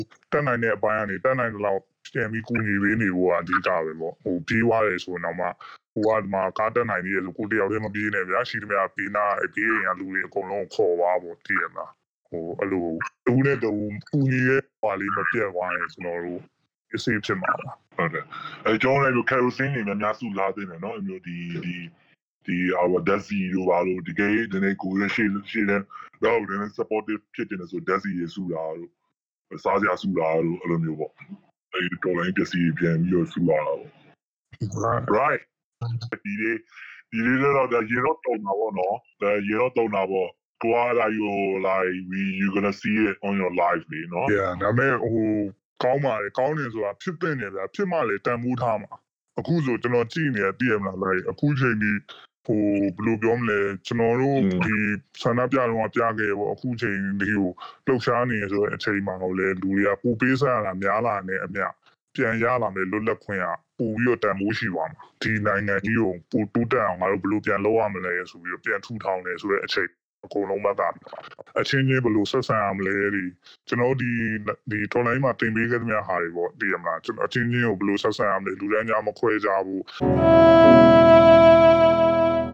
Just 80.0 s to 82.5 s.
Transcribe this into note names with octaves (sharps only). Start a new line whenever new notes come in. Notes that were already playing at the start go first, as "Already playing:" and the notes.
Already playing: E1 E2 C#3 F#3
E4
E1 E2 C#3 F#3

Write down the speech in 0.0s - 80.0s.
တက်နိုင်တဲ့အပိုင်းကနေတက်နိုင်တဲ့လောက်ပြန်ပြီးကူညီပေးနေဖို့ကအဓိကပဲပေါ့ဟိုပြေးသွားတယ်ဆိုတော့မှဟိုကဒီမှာကားတက်နိုင်သေးတယ်ဆိုကိုတယောက်တည်းမပြေးနဲ့ဗျာရှိသမျှပေးနာပြေးရင်ကလူတွေအကုန်လုံးခေါ်သွားပေါ့တည်ရမလားဟိုအဲ့လိုတူနဲ့တူပူကြီးရဲ့ပါလေးမပြတ်သွားရင်ကျွန်တော်တို့အစီဖြစ်မှာပါဟုတ်တယ် အဲကျွန်တော်လည်း kerosene တွေများများစုလာသိတယ်နော်အမျိုးဒီဒီ ဒီအာဝဒစီတို့ပါလို့ဒီကေဒီနေ့ကိုရရှိရှိတယ် တော့ဒီနေ့ supportive ဖြစ်တယ်ဆိုဒက်စီရစုတာတို့စားကြစုတာတို့အဲ့လိုမျိုးပေါ့ အဲဒီတော်လိုင်းပစ္စည်းပြန်ပြီးတော့စုလာတာပေါ့ right ဒီလေဒီလေတော့ဒါရေတော့တုံတာပေါ့နော်ဒါရေတော့တုံတာပေါ့ကိုကလာယူ like we you gonna see it on your live လေနော် yeah ဒါပေမဲ့ဟို ကောင်းပါလေကောင်းတယ်ဆိုတာဖြစ်တဲ့နေဗျာဖြစ်မှလေတန်မိုးထားမှာအခုဆိုကျွန်တော်ကြည့်နေတာသိရမလားလေအခုချိန်ဒီဟိုဘယ်လိုပြောမလဲကျွန်တော်တို့ဒီဆန္ဒပြတော့ပြခဲ့ပေါ့အခုချိန်ဒီဟိုလှုပ်ရှားနေဆိုတဲ့အချိန်မှာတော့လေလူတွေကပူပေးစားရတာများလာနေအမြပြန်ရလာမယ်လွတ်လပ်ခွင့်ကပူပြီးတော့တန်မိုးရှိပါမှာဒီနိုင်ငံကြီးကိုပူတူးတက်အောင်ငါတို့ဘယ်လိုပြန်လုပ်ရမလဲဆိုပြီးတော့ပြန်ထူထောင်နေဆိုတဲ့အချိန်အကုန်လုံးမှတ်တာအချင်းချင်းဘယ်လိုဆက်ဆံရမလဲဒီကျွန်တော်ဒီဒီတော်လိုင်းမှာတင်ပေးခဲ့တဲ့များဟာတွေပေါ့သိရမလားကျွန်တော်အချင်းချင်းကိုဘယ်လိုဆက်ဆံရမလဲလူတိုင်းကြားမခွဲကြဘူး